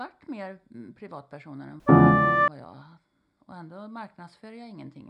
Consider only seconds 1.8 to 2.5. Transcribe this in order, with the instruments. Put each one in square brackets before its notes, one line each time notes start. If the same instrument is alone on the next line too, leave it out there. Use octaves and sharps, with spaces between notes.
[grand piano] E2 C#3 F3 G#3 [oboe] D5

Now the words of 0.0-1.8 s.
varit mer mm, privatpersoner än